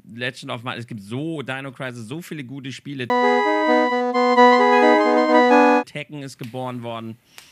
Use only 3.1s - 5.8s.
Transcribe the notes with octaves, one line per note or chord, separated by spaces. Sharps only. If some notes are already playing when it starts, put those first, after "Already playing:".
Already playing: B3 B5
G#4
D#4
B3
B3
B3 C6
B3 B5
C6
G#4 B5
G#5
D#4 B5
C6
B3
C6
B3
B5
D4 G#5